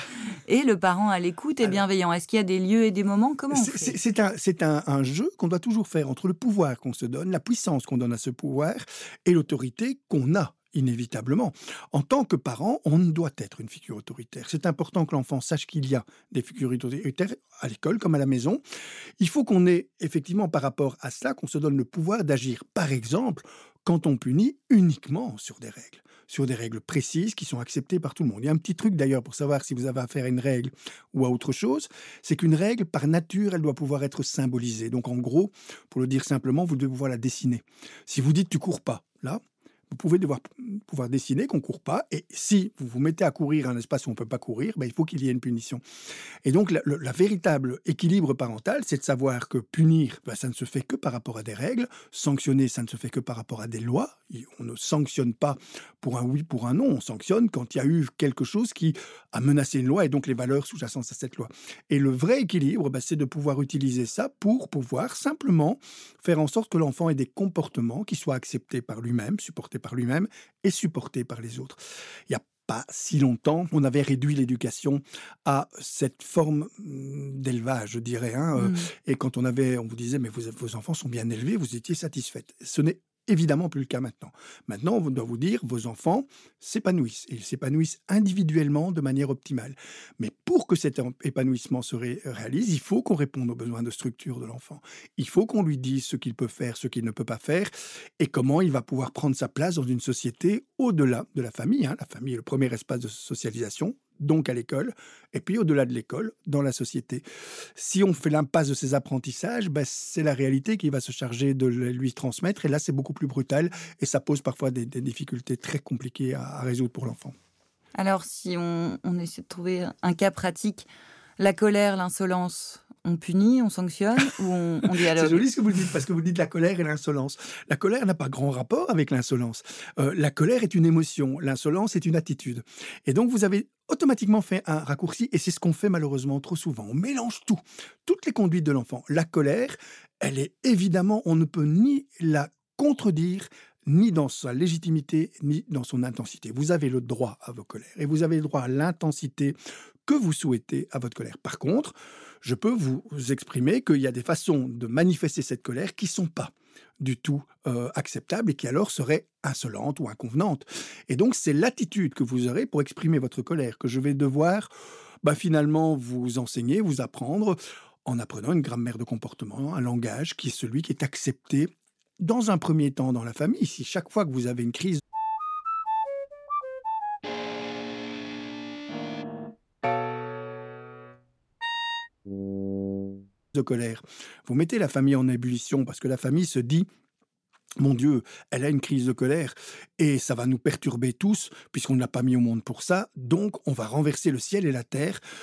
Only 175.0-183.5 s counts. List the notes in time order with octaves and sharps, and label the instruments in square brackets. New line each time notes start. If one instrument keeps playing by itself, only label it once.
[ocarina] A5
D#6
E6
A5
C#5
D5
D6
C5
A5
G#5
[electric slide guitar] A#2 G#4 [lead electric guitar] D4 C5
[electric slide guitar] A2 D#3 A#3
[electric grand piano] B2 C#5 D7 [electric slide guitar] A4 A5 [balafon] F5
[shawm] A#5
[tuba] G2